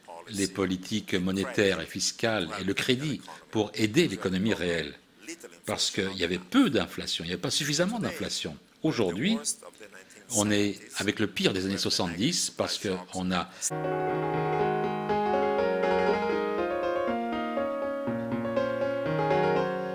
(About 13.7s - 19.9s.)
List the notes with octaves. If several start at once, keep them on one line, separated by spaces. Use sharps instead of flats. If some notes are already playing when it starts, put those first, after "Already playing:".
Already playing: D#3 C#4 F#4
C#4 F#4
G#4
F#4
D#3 G#4
F#4
G#4
F#4
D#3 G#4
F#4
G#4
G#3 F#4
G#3
G#3 G#4
F#4
C#4
G#4
F#3 A#4
F#3 G#4
A#4
G#4
G#3 A#4
G#4
A#4
D#4 G#4
F4 C5
C#5
F4 C5
C#5
A#3 F5
D#4 F5
C#4 C#5
C#4
A#2
A#2
C#5
C#4 C5
C#4
D#3
G#4
F#3 G#4
A#4
C#4 C5